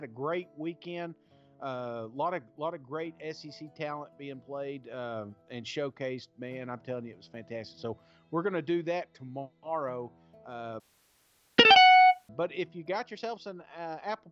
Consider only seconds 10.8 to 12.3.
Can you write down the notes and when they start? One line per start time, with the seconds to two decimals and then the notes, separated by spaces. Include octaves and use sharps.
11.59 A#4
11.65 A4
11.71 G5
11.76 F#5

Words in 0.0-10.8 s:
a great weekend. A uh, lot of lot of great SEC talent being played uh, and showcased. Man, I'm telling you, it was fantastic. So we're going to do that tomorrow. Uh,